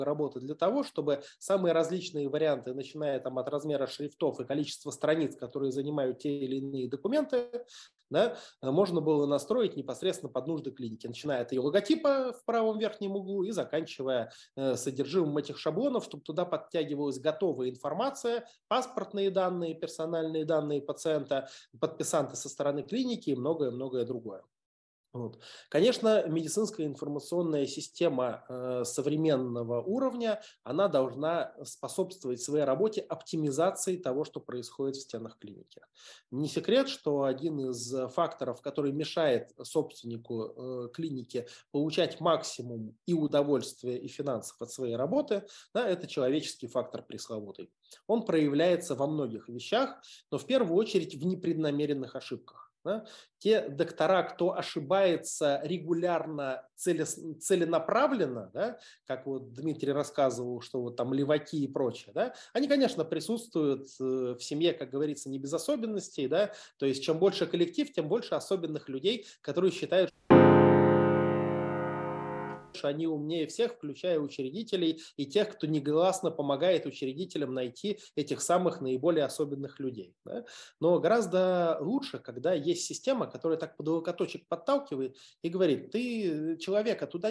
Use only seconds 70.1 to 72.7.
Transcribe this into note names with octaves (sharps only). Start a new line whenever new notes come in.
G#2 D3 F3 G#3 C4